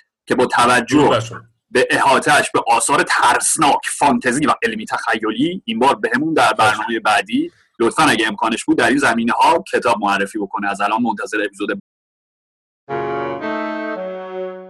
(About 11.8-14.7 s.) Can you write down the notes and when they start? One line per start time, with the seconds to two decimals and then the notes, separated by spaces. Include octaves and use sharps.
12.89 F#2 A#2 C#3
13.41 A3 D#4
13.95 F#3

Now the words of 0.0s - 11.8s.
که با توجه. به احاتهش به آثار ترسناک فانتزی و علمی تخیلی این بار بهمون در برنامه بعدی لطفا اگه امکانش بود در این زمینه ها کتاب معرفی بکنه از الان منتظر اپیزود